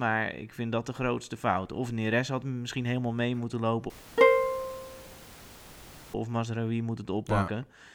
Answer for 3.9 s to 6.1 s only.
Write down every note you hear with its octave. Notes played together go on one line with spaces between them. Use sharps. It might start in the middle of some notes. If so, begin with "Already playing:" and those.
A#4 C5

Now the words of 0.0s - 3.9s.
maar ik vind dat de grootste fout. Of Neres had misschien helemaal mee moeten lopen...